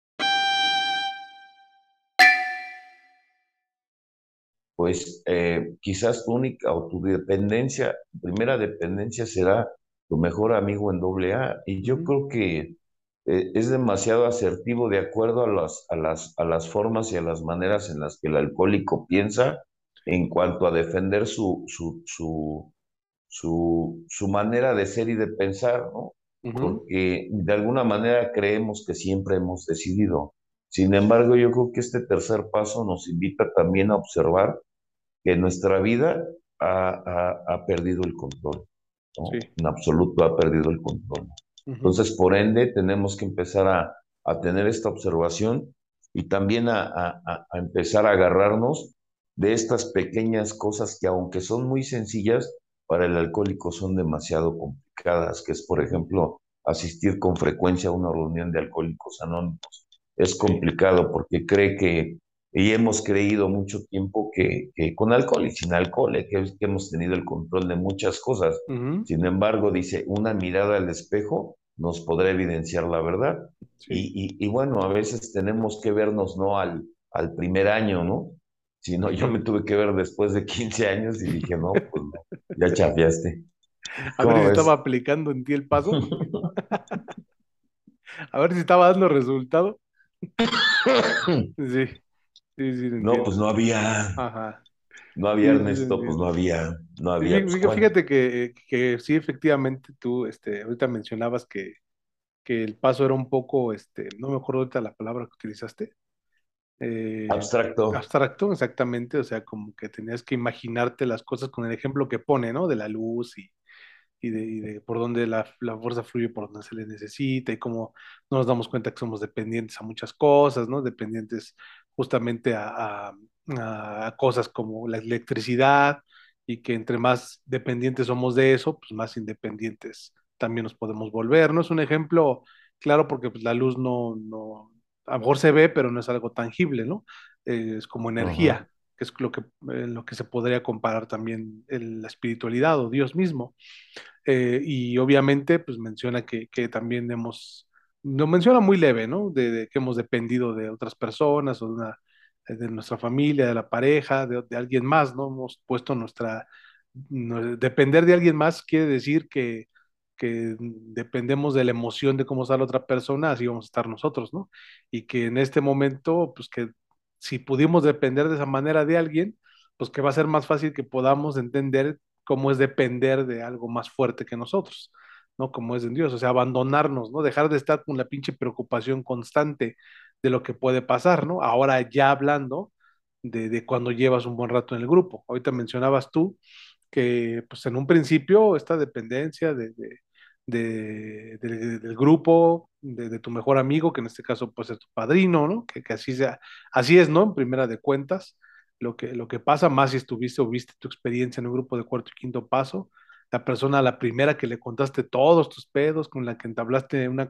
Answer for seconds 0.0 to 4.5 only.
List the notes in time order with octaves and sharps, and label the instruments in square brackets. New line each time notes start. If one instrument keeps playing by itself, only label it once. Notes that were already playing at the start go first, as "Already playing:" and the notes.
[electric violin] G5
[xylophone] F#5 A6 B6 D7